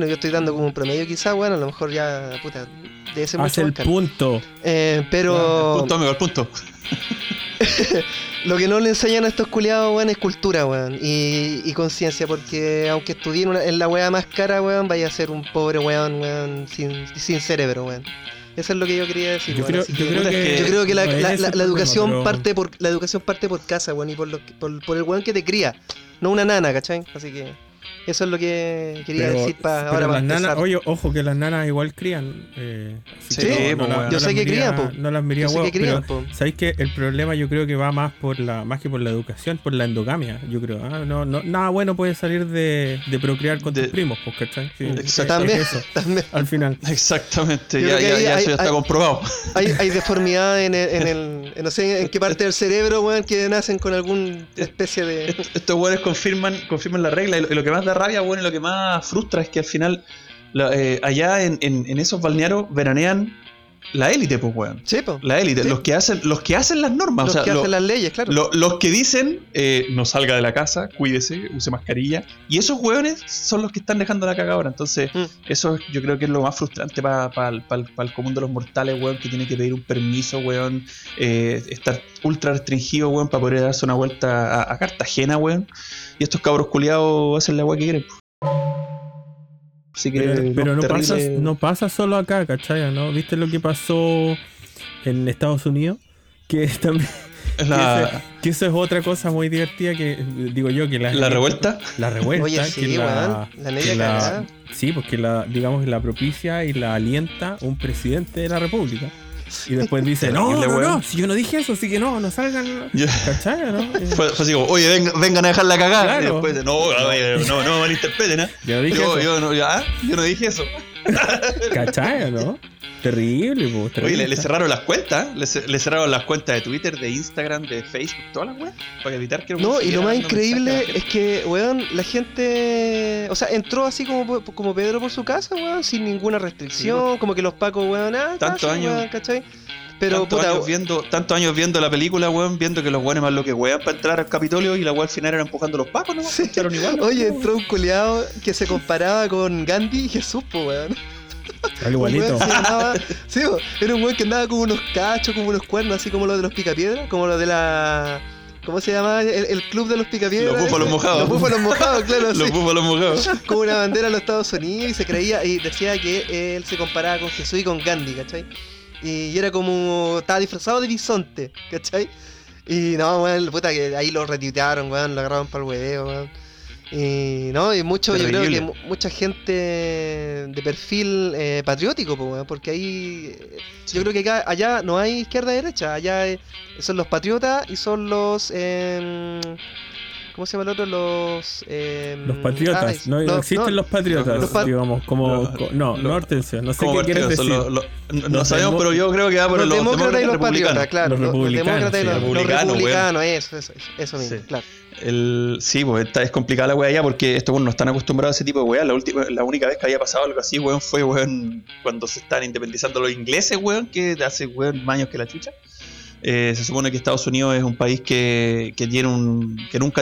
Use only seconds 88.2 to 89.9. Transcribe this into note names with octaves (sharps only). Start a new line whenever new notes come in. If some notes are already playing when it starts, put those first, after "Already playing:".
D3 D#3 C#5 A5